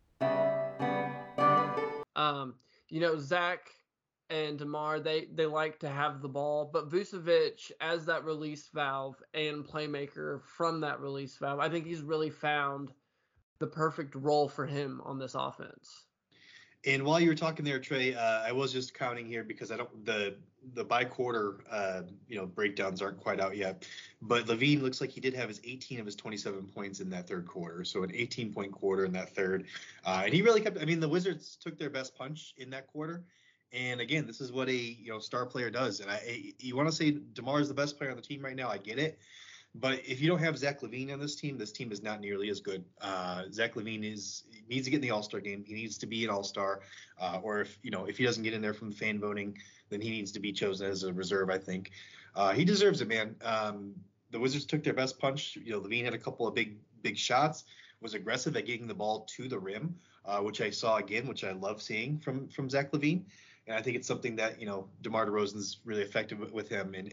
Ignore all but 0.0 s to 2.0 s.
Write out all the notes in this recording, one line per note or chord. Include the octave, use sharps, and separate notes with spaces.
C#3 G3 B3 E5
C#3 G3 B3
D3 G3 B3 D5
B4
A4